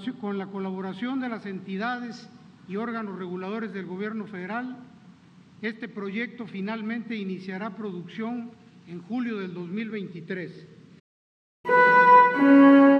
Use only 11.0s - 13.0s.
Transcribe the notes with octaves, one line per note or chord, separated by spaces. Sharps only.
B4
C#4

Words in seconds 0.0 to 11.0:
la colaboración de las entidades y órganos reguladores del Gobierno federal, este proyecto finalmente iniciará producción en julio del 2023.